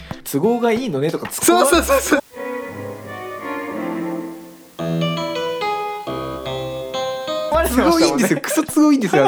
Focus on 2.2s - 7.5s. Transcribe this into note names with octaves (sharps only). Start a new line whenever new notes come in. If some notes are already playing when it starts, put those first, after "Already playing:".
B3 C#4 A#4 B4
G#2 C3
F#4 D5 D#5
C#4 D4 F4 A#4 C#5 D5
D#3 F3 A3 C4 D4 E4
E2
D5
E4
B4
G#4
C2
C3
C4
D#4